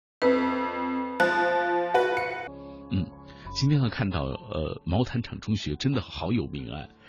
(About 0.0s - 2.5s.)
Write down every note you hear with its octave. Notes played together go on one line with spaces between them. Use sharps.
F2 B4
F3 F#6
F#4 B4
C#7